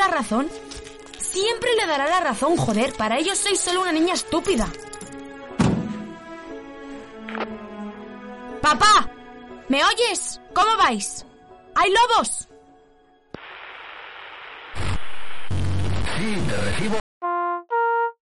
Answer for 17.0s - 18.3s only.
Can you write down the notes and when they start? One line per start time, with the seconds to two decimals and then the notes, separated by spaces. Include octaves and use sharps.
17.23 F4
17.72 A#4